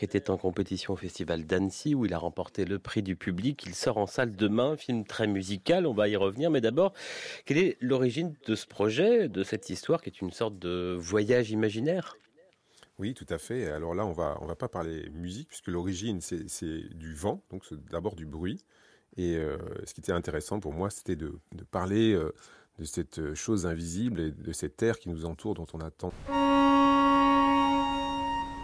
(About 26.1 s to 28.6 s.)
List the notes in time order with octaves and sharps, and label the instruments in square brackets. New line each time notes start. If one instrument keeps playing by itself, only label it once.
[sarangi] C#4 [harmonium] A#5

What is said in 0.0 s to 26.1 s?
était en compétition au festival d'Annecy où il a remporté le prix du public. Il sort en salle demain, film très musical, on va y revenir. Mais d'abord, quelle est l'origine de ce projet, de cette histoire qui est une sorte de voyage imaginaire? Oui, tout à fait. Alors là, on va on va pas parler musique puisque l'origine c'est du vent, donc d'abord du bruit. Et euh, ce qui était intéressant pour moi, c'était de, de, parler euh, de cette chose invisible et de cette terre qui nous entoure, dont on a tant